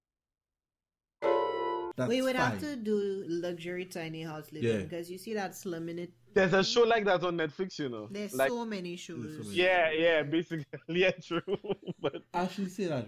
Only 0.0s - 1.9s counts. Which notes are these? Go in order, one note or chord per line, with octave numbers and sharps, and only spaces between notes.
C2 F4 G#4 A4 B4 C#5 D5 B5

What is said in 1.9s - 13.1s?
That's We would fine. have to do luxury tiny house living Yeah. because you see that slim in it There's a show like that on Netflix, you know. There's like, so many shows. so many. yeah, yeah, basically, yeah, true. but Actually, say that.